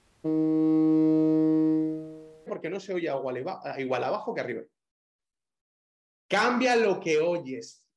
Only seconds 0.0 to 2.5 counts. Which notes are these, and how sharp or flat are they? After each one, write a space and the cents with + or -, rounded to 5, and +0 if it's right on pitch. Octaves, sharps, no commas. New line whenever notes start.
D#3 +20